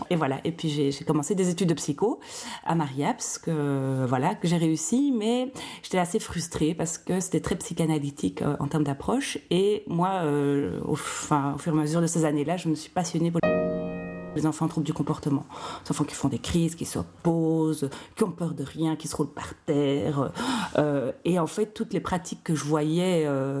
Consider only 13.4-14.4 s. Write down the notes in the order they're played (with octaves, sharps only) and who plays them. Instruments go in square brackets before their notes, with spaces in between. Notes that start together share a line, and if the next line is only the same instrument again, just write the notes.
[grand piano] F2 C#3 F#3 A#3 D#5